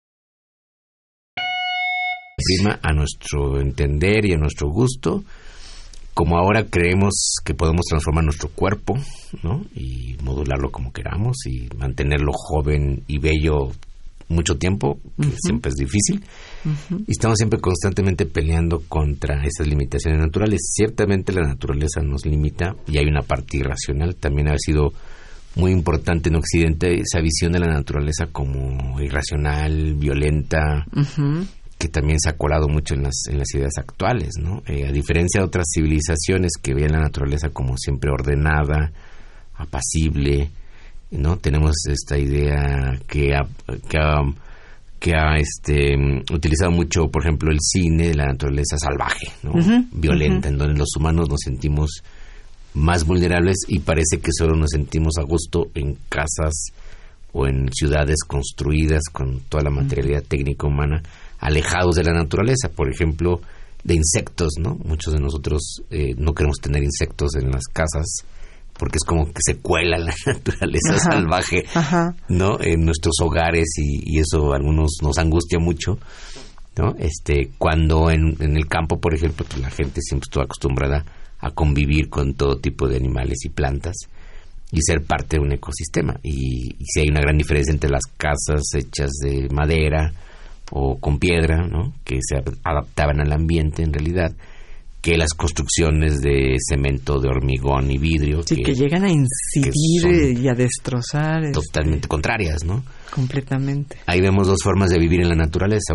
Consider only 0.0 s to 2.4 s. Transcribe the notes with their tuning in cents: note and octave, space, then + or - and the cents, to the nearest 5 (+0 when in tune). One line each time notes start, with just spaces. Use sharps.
F#5 -25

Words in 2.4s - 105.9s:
prima, a nuestro entender y a nuestro gusto, como ahora creemos que podemos transformar nuestro cuerpo, ¿no? Y modularlo como queramos y mantenerlo joven y bello mucho tiempo, que siempre es difícil. Y estamos siempre constantemente peleando contra esas limitaciones naturales. Ciertamente la naturaleza nos limita y hay una parte irracional. También ha sido muy importante en Occidente esa visión de la naturaleza como irracional, violenta, que también se ha colado mucho en las, en las ideas actuales, ¿no? Eh, a diferencia de otras civilizaciones que ven la naturaleza como siempre ordenada, apacible, ¿no? Tenemos esta idea que ha, que ha, que ha este, utilizado mucho, por ejemplo, el cine de la naturaleza salvaje, ¿no? Violenta, en donde los humanos nos sentimos más vulnerables y parece que solo nos sentimos a gusto en casas o en ciudades construidas con toda la materialidad técnica humana, alejados de la naturaleza, por ejemplo, de insectos, ¿no? Muchos de nosotros eh, no queremos tener insectos en las casas porque es como que se cuela la naturaleza salvaje, ¿no? En nuestros hogares y, eso a algunos nos angustia mucho, ¿no? Este, cuando en, en el campo, por ejemplo, pues la gente siempre estuvo acostumbrada a convivir con todo tipo de animales y plantas y ser parte de un ecosistema. Y, si hay una gran diferencia entre las casas hechas de madera o con piedra, ¿no? que se adaptaban al ambiente en realidad, que las construcciones de cemento, de hormigón y vidrio. Sí, que, llegan a incidir y a destrozar. Este, totalmente contrarias, ¿no? Completamente. Ahí vemos dos formas de vivir en la naturaleza,